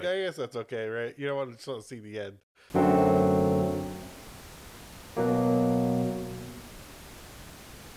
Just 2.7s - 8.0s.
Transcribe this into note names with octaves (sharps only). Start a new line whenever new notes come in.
F#2 D3 F#3 A3 C4
B2 F#3 A#3